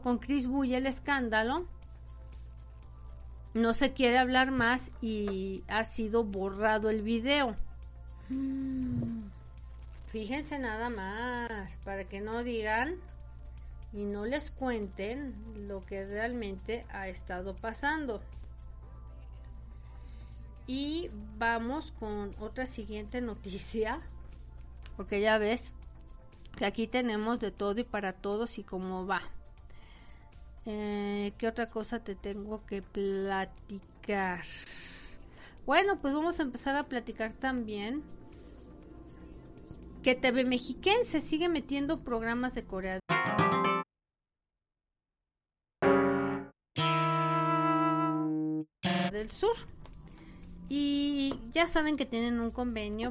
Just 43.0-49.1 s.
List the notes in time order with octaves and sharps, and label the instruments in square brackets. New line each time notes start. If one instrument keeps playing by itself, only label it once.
[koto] C4 F4 F#4 A#4 C5
C3 F#3 G#3
F3 G3 G4 B4 G#5
C4
A4 D5
[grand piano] F#1 C#3 G3 C#4 G4 G#4
[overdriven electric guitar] D#3 [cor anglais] E4
[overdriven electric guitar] F#3 F4